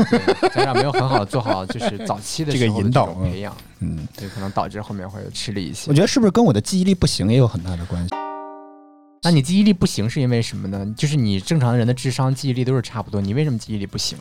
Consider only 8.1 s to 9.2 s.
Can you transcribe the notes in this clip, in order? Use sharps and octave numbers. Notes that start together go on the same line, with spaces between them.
D4 G4 D#5 A#5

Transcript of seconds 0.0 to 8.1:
对家长没有很好的做好就是早期的 这个引导培养，嗯，对，可能导致后面会吃力一些我。觉得是不是跟我的记忆力不行也有很大的关系？